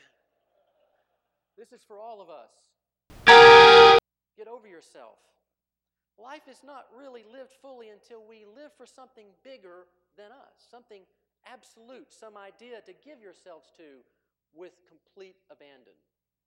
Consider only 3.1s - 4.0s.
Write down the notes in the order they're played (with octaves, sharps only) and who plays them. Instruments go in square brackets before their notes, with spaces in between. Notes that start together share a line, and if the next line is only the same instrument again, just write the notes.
[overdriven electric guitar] G4 G#4 [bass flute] A#4 [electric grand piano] F#5 A#5 G#6